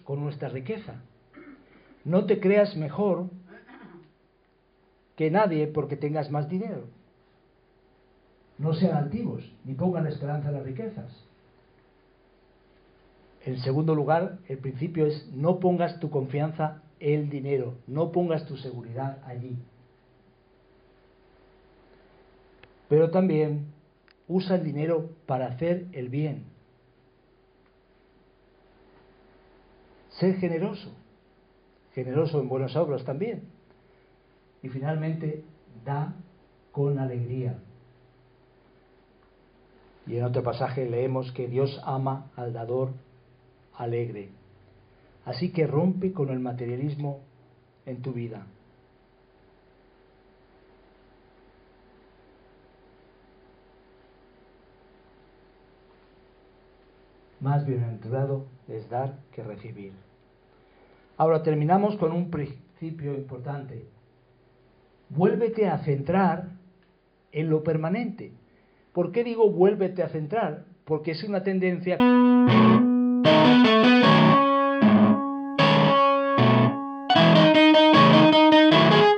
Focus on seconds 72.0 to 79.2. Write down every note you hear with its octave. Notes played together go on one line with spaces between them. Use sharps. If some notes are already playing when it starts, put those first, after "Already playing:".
Already playing: B3 B4
B2 F#3 A3
D#3 A3 D#4 D#5
B3 B4
A3 A4
B3 B4
D#3 F#3 A3 C#4 C#5
A2 G#3
D#3 G#3 C#4 C#5
B2 A3
F#5
A2 E3 G#3 E4 E5
D#4 D#5
D#4 D#5
D#4 D#5
C#3 E3 A3 C#4 C#5
D#4 D#5
D#4 D#5
D#4 D#5
D#3 F#3 A3 E4 E5
G#4 G#5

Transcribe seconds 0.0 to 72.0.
con nuestra riqueza. No te creas mejor que nadie porque tengas más dinero. No sean altivos, ni pongan esperanza en las riquezas. En segundo lugar, el principio es no pongas tu confianza en el dinero, no pongas tu seguridad allí. Pero también usa el dinero para hacer el bien. Ser generoso, generoso en buenas obras también. Y finalmente, da con alegría. Y en otro pasaje leemos que Dios ama al dador alegre. Así que rompe con el materialismo en tu vida. Más bienaventurado es dar que recibir. Ahora terminamos con un principio importante. Vuélvete a centrar en lo permanente. ¿Por qué digo vuélvete a centrar? Porque es una tendencia